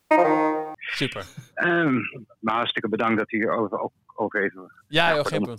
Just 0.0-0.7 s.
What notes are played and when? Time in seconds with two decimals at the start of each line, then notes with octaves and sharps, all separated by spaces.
0.11 D#4
0.17 F3
0.24 D#3